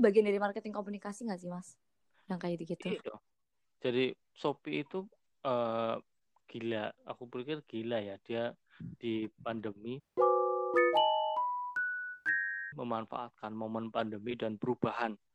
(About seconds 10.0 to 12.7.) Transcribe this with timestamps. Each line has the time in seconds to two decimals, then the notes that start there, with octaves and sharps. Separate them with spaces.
10.17 F#4 B4 C5 G#5 D6
10.74 F4 B4 D#6 A6 C#7
10.93 D#5 G#5 A5 F#7
11.37 B5
11.76 F#6
12.26 G6 G#6 A#6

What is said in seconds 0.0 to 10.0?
bagian dari marketing komunikasi nggak sih mas? Yang kayak gitu iya jadi Shopee itu uh, gila. Aku pikir gila ya. Dia di pandemi